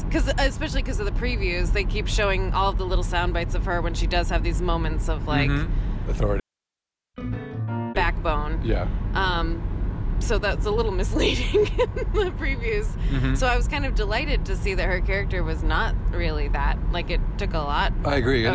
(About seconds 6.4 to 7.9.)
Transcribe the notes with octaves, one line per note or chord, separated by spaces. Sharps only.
A1 D#3 B3
C#3 G3 A3 B3
D#2 A2 D3
A#3 D4 F4